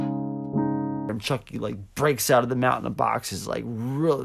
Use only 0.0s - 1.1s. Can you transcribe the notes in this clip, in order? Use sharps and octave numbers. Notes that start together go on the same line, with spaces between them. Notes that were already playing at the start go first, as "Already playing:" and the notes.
Already playing: C#3 G#3 D#4
C#3 G#3 D#4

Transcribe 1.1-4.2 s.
And Chucky like breaks out of the mountain of boxes, like real.